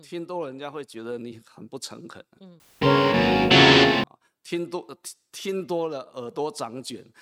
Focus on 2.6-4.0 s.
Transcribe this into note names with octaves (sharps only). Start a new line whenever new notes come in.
G2 C#3 A#4 B4 C#5 C6
G#1 F#2 A#3
E2 C#3 F#3 A3 C4 C#4 F4 E5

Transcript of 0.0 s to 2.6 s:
听多了人家会觉得你很不诚恳。嗯。